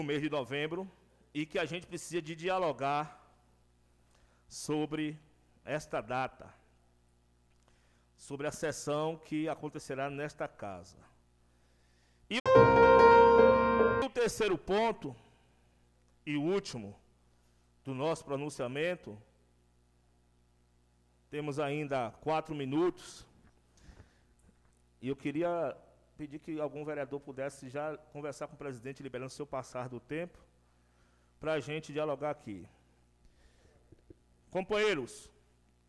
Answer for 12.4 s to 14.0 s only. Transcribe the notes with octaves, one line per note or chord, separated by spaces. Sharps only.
C5
C2 A#4
A#4
C5
A#3 A#4
C5
A#3 C5
A#3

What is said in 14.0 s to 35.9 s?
o terceiro ponto, e último do nosso pronunciamento, temos ainda quatro minutos. E eu queria pedir que algum vereador pudesse já conversar com o presidente, liberando o seu passar do tempo, para a gente dialogar aqui. Companheiros,